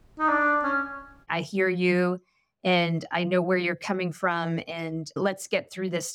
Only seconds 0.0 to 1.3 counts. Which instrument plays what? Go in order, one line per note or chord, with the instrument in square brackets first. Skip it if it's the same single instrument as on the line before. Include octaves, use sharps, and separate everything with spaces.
[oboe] D#4
D4
C#4